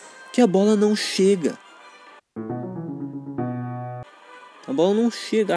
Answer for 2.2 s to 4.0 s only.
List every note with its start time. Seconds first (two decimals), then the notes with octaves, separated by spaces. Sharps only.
2.36 A2
2.49 B2
2.63 F#3
2.76 E3
2.88 C#3
3.00 C#3
3.13 C#3
3.26 C#3
3.38 B2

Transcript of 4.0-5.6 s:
A bola não chega.